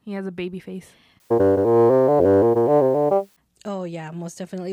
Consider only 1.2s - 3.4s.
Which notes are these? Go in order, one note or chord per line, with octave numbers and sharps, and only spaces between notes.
A#2
G2
G2
A#2
C3
D3
F2
G2
A#2
A#2
D3
C3
D3
G3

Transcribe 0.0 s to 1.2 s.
He has a baby face.